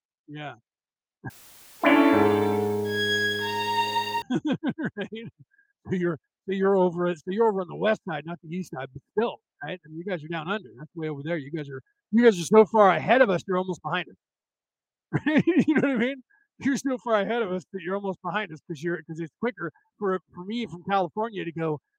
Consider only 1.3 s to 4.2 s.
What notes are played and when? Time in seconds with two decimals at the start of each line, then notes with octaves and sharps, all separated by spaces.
1.83 C#4 D4 E4 A4
2.13 G#2
2.88 G#6
3.41 A#5